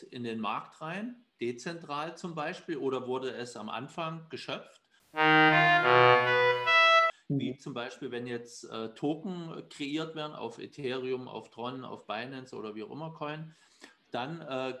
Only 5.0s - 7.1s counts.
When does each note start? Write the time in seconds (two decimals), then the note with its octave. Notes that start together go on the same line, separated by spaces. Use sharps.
5.16 D#3
5.50 F4
5.82 B2
6.25 B4
6.66 E5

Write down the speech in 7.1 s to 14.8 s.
Mhm. Wie zum Beispiel, wenn jetzt äh, Token kreiert werden auf Ethereum, auf Tron, auf Binance oder wie auch immer Coin, dann äh,